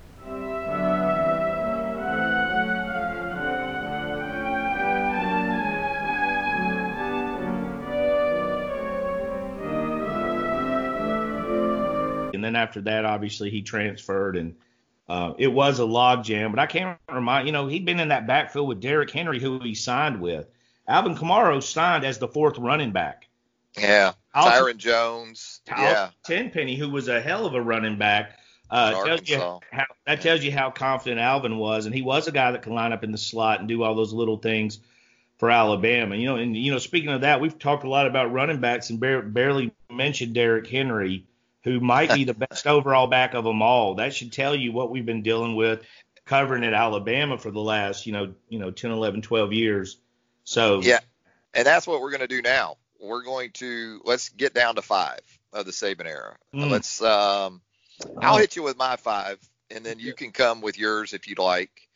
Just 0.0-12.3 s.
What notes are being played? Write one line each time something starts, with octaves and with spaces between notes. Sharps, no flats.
G3 C4 E5
D3 F#3 B3 D4
E3 G3 C4
G3 A#3 C#4
E3 A3 C4 F#5
F#3 A3 C#4
F3 A3 C#4 F5
D3 G3 C4 F#5
D3 F3 A3 D4
F3 A3 C#4 G5
G3 B3 D4
F#3 A#3 D4 A5
E3 G#3 C#4 G#5
G3 B3 D4
D3 F#3 A3 C4
G3 B3 D4 A5
D3 F#3 A#3 C#4
G3 B3 D4 D5
D#3 F#3 B3
F#3 A3 C4 C#5
G3 C4
D#3 G3 A#3 D4 D#5
D3 F3 G#3 B3 E5
D3 G3 C4
E3 A3 D4 E5
F3 A3 C4 D5
D#3 G#3 C4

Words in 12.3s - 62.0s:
And then after that, obviously, he transferred and uh, it was a logjam. But I can't remind, you know, he'd been in that backfield with Derrick Henry, who he signed with. Alvin Kamara signed as the fourth running back. Yeah. Tyren Jones. Yeah. Tenpenny, who was a hell of a running back. Uh, tells you how, that tells you how confident Alvin was, and he was a guy that can line up in the slot and do all those little things for Alabama. You know, and you know, speaking of that, we've talked a lot about running backs and bar- barely mentioned Derrick Henry, who might be the best overall back of them all. That should tell you what we've been dealing with covering at Alabama for the last, you know, you know, 10, 11, 12 years. So yeah, and that's what we're going to do now. We're going to let's get down to five of the Saban era. Mm. Let's um I'll hit you with my five, and then you can come with yours if you'd like.